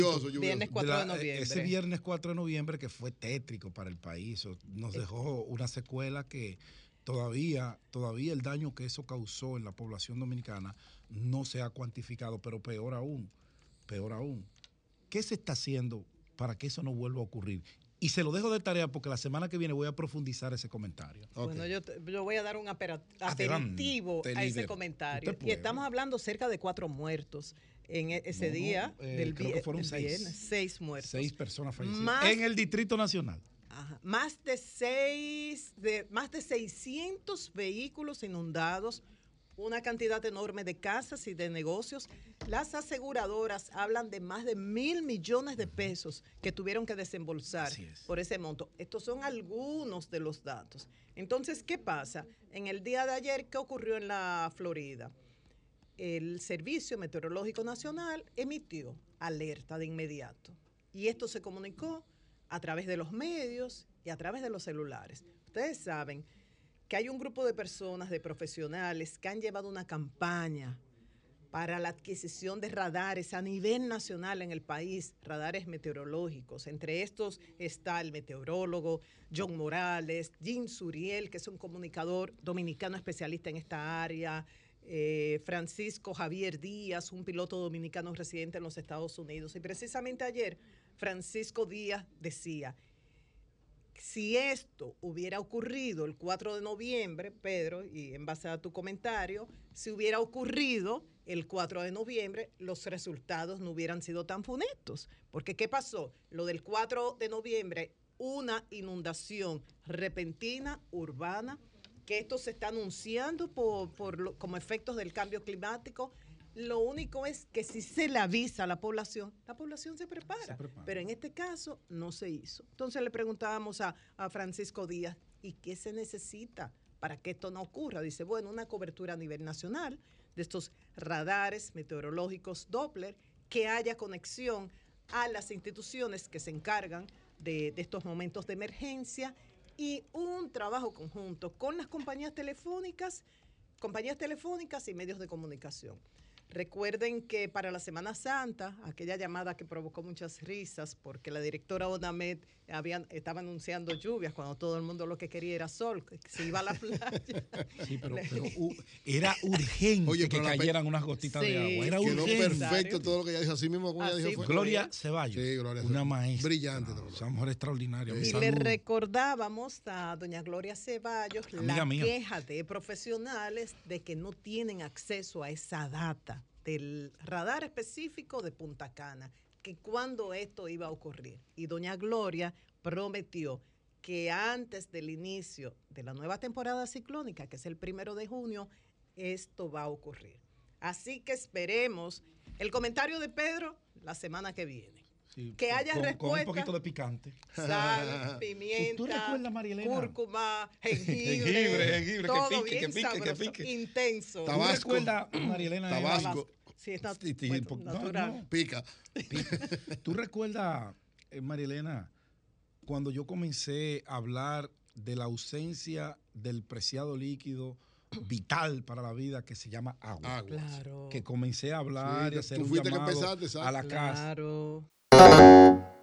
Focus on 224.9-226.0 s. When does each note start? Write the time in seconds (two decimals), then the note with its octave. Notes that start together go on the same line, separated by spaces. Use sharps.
225.12 C3
225.19 F#3
225.25 G2
225.32 D#3
225.38 F#2